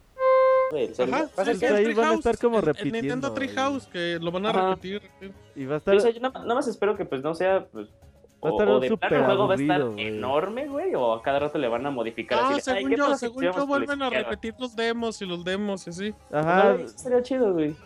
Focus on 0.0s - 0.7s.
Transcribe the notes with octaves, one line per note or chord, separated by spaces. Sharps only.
C5